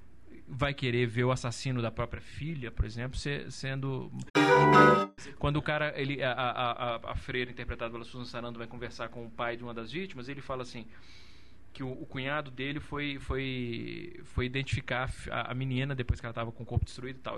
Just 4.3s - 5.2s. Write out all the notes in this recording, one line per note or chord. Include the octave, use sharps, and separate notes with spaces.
C#3 G4 A#4
D2 D3 B4
G3 D4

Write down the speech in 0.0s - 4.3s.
vai querer ver o assassino da própria filha, por exemplo, se- sendo